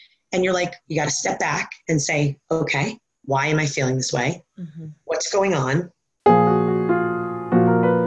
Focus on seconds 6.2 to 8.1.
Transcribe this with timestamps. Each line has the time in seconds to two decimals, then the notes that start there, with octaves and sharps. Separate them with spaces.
6.26 A#2 F3 G#4
6.47 F#4
6.68 F#4
6.89 F4
7.52 A#2 F3 F#4
7.68 A#4
7.83 B4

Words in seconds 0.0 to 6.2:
And you're like, you got to step back and say, okay, why am I feeling this way? Mm-hmm. What's going on?